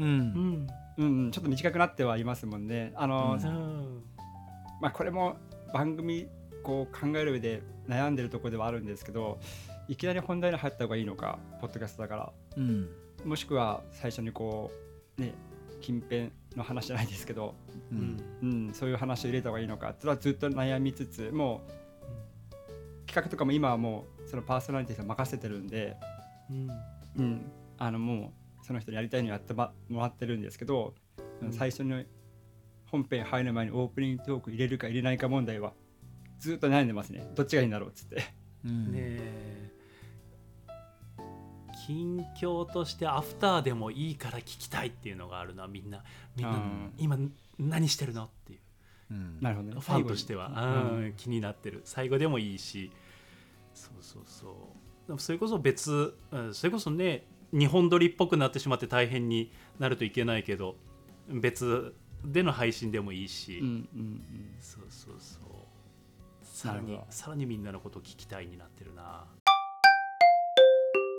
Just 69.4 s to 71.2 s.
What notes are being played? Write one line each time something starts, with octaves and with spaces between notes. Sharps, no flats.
G5 D6
G5 G6
F5
C5
G4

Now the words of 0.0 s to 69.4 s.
うん。うんちょっと短くなってはいますもんね。あの、うん。うんまあ、これも番組こう考える上で悩んでるところではあるんですけどいきなり本題に入った方がいいのかポッドキャストだから。うん。もしくは最初にこうね近辺の話じゃないですけど、ううん。んうん、そういう話を入れた方がいいのか。それはずっと悩みつつもう企画とかも今はもうそのパーソナリティさん任せてるんで、うん。うん、あのもうその人にやりたいのやってもらってるんですけど、うん。最初に本編入る前にオープニングトーク入れるか入れないか問題はずっと悩んでますね。どっちがいいんだろうっつって。うんねえ近況としてアフターでもいいから聞きたいっていうのがあるなみんな。みんなうん。今何してるのっていう。うんなるほどね。ファンとしては、うん。気になってる。最後でもいいし。そうそうそう。でもそれこそ別うん。それこそね日本撮りっぽくなってしまって大変になるといけないけど別での配信でもいいし、うんうんそうそうそう。さらにさらにみんなのことを聞きたいになってるな。